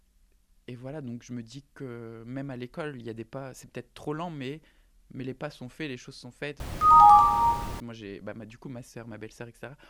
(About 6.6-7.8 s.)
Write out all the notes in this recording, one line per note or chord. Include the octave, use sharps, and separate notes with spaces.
D#6
A#5
G#5
D6
A#5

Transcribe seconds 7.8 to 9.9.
Moi, j'ai, bah, du coup, ma soeur, ma belle-sœur, etc.